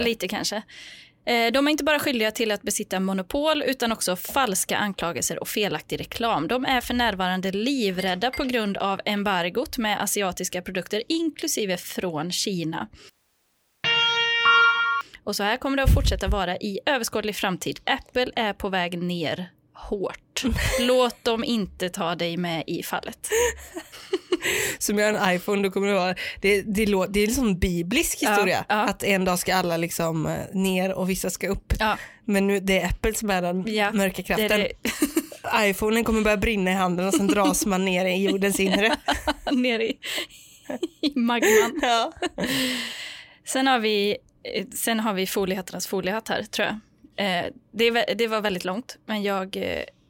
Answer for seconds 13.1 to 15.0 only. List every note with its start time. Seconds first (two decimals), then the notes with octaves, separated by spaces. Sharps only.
13.85 A#4
14.45 C#6 F6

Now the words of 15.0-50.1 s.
Och så här kommer det att fortsätta vara i överskådlig framtid. Apple är på väg ner hårt. Låt dem inte ta dig med i fallet. Som gör en iPhone, då kommer det vara, det, det, lå- det är en sån biblisk Ja, historia. ja. Att en dag ska alla liksom eh, ner och vissa ska upp. Ja, Men nu, det är Apple som är den ja, mörka det kraften. det. iPhonen kommer börja brinna i handen och sen dras man ner i jordens inre. ner i, i magman. Ja. Sen har vi, eh, sen har vi foliehattarnas foliehatt här, tror jag. Eh, det, det var väldigt långt, men jag eh,